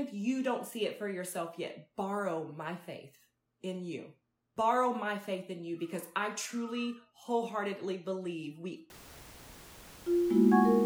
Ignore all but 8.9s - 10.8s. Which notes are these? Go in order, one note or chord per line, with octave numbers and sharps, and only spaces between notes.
F4
G#3 A#3 B3 E4 F#4
F#5 G#5 C#6 G#6
A#4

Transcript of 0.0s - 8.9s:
if you don't see it for yourself yet, borrow my faith in you. Borrow my faith in you because I truly wholeheartedly believe we